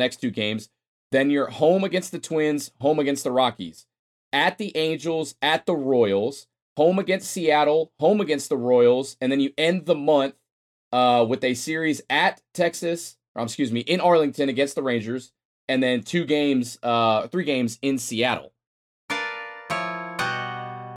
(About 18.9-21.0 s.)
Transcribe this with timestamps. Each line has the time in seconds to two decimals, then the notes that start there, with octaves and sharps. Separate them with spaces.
19.10 A#4 B4 D5 F5 A5
19.70 F3 E4 C#5
20.19 B2 G3 F#4 D#5 F#5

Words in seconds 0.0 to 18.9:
next two games. Then you're home against the Twins, home against the Rockies, at the Angels, at the Royals, home against Seattle, home against the Royals, and then you end the month uh, with a series at Texas, or excuse me, in Arlington against the Rangers, and then two games, uh, three games in Seattle.